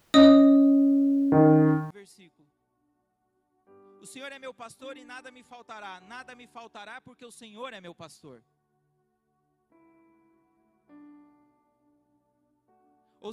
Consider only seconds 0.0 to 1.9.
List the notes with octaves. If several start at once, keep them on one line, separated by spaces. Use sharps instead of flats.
C#4 D#5 D#6
D#3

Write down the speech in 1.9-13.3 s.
versículo. O Senhor é meu pastor e nada me faltará. Nada me faltará porque o Senhor é meu pastor. Ou